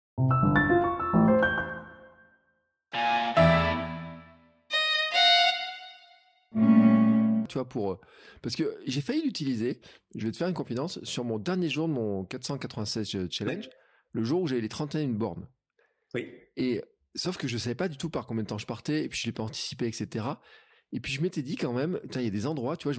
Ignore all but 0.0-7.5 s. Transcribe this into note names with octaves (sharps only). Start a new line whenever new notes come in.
C3
E6
G1
A6
F4
C#6
E6
A1
C5
G6
G6
A#2 G#5
E2 A2 E4 D5 E5
D#5
F5 F#5
A#2 G3 A3 C#4